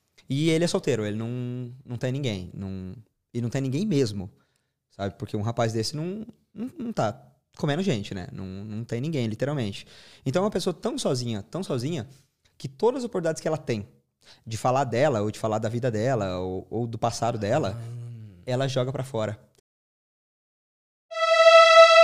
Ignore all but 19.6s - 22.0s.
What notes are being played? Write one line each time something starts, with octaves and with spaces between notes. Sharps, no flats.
E5